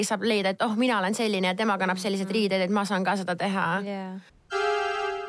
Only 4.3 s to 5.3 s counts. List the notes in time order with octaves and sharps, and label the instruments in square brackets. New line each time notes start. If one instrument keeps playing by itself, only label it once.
[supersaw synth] G4 G#4 F5 E6 F6 G6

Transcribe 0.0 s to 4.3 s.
saab leida, et oh, mina olen selline ja tema kannab selliseid -hmm. riideid, et ma saan ka seda teha yeah,.